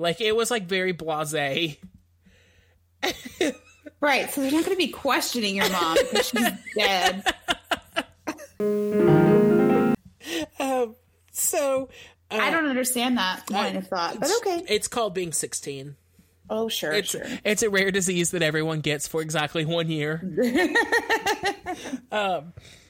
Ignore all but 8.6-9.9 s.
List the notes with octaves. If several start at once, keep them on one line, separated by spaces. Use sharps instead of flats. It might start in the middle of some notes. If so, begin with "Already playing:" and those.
Already playing: G#3
G#3
F3
D#3
F3
G#3
A#3
F4
C4
C4
A#3